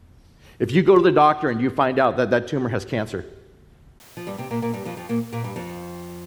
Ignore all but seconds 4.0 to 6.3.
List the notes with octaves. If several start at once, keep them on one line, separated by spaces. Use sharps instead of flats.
F3
G2 G3
C3 C4
A#2 A#3
A#2 A#3
G2 G3
F2 F3
F2 F3
A#2 A#3
A#2 A#3
G2 G3
F2 F3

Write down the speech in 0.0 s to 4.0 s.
If you go to the doctor and you find out that that tumor has cancer,